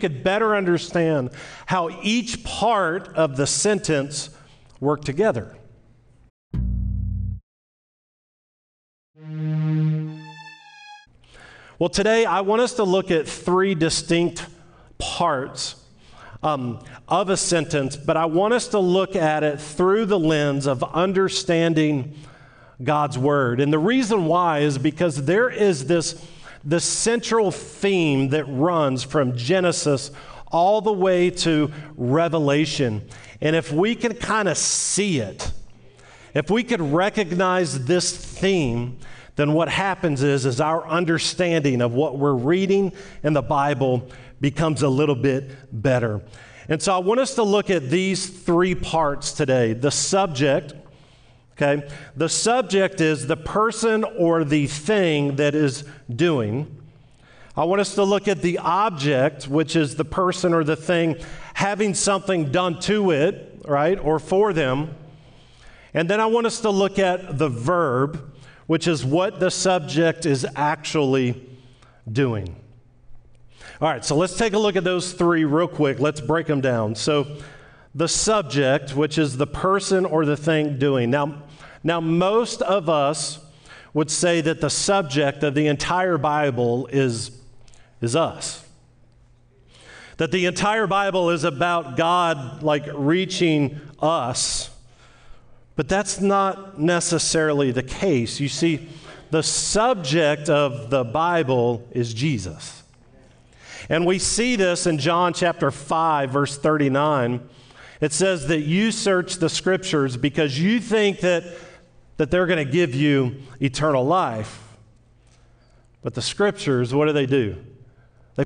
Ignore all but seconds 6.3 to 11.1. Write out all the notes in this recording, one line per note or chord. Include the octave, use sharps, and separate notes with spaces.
A#1 F#2
D#3
A5
G#5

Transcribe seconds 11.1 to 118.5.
Well, today I want us to look at three distinct parts um, of a sentence, but I want us to look at it through the lens of understanding God's Word. And the reason why is because there is this, the central theme that runs from Genesis all the way to Revelation. And if we can kind of see it, if we could recognize this theme, then what happens is, is our understanding of what we're reading in the Bible becomes a little bit better. And so I want us to look at these three parts today. The subject, okay? The subject is the person or the thing that is doing. I want us to look at the object, which is the person or the thing having something done to it, right, or for them. And then I want us to look at the verb, which is what the subject is actually doing. All right, so let's take a look at those three real quick. Let's break them down. So, the subject, which is the person or the thing doing. Now, now most of us would say that the subject of the entire Bible is, is us. That the entire Bible is about God like reaching us but that's not necessarily the case. You see, the subject of the Bible is Jesus. And we see this in John chapter 5, verse 39. It says that you search the scriptures because you think that, that they're going to give you eternal life. But the scriptures, what do they do? They